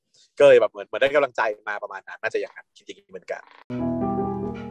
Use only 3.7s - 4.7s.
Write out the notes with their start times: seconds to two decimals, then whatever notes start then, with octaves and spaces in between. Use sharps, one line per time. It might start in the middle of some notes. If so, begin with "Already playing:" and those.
Already playing: B2 B3
3.79 E2 E4
4.01 G3 G4
4.18 G4
4.21 B2 G#4
4.43 A#3 G#4